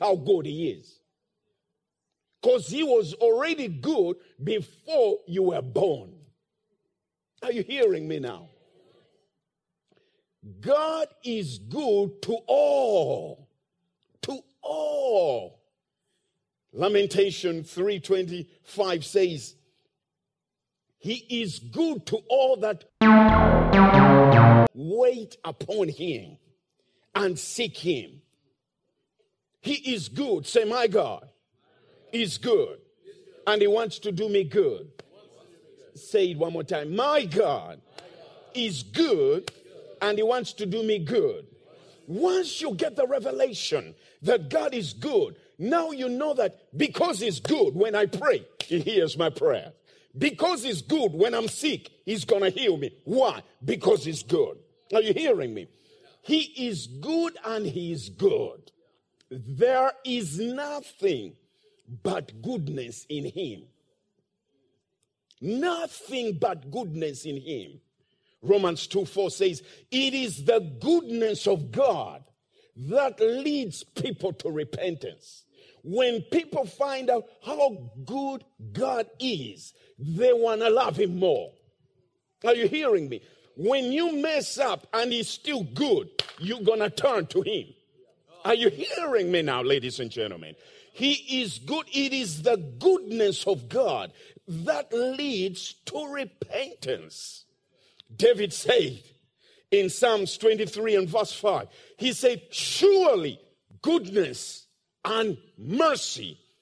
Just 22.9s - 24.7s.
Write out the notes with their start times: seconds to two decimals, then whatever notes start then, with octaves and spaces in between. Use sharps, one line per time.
23.01 A3
23.28 E1
23.73 G3
23.94 C#3
24.32 A#2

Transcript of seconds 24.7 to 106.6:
wait upon him and seek him. He is good. Say, My God is good and he wants to do me good. Say it one more time. My God is good and he wants to do me good. Once you get the revelation that God is good, now you know that because he's good, when I pray, he hears my prayer. Because he's good, when I'm sick, he's gonna heal me. Why? Because he's good. Are you hearing me? He is good and he is good. There is nothing but goodness in him. Nothing but goodness in him. Romans 2 4 says, It is the goodness of God that leads people to repentance. When people find out how good God is, they want to love him more. Are you hearing me? When you mess up and he's still good, you're going to turn to him. Are you hearing me now, ladies and gentlemen? He is good. It is the goodness of God that leads to repentance. David said in Psalms 23 and verse 5, he said, Surely goodness and mercy